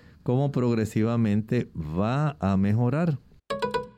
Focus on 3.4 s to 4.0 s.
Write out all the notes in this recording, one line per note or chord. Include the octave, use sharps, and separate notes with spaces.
C#5
B4
B4